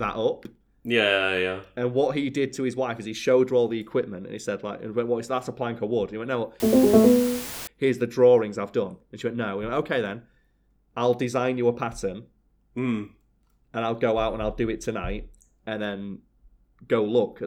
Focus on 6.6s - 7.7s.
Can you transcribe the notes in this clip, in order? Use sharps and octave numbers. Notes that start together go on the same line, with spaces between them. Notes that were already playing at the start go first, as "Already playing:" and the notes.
A3
C4
G#3
A3
B3